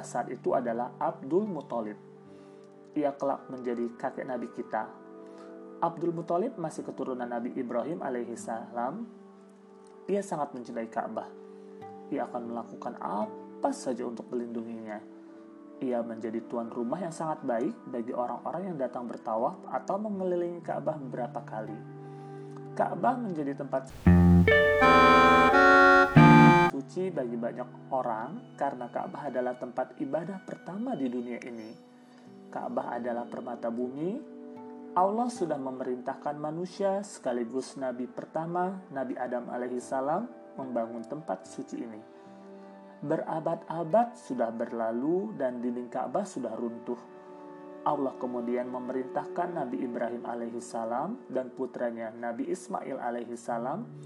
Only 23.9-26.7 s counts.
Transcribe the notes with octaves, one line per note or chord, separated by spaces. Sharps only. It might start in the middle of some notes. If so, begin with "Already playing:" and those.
F2
A4 D5
E2 C4 G5
C#4 F#4
D#3 F3 A#3 D4 G5